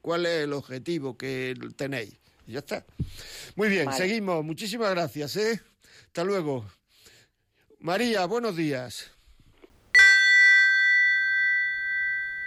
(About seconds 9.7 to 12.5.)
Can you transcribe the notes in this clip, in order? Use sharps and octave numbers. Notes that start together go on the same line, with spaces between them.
G6 B6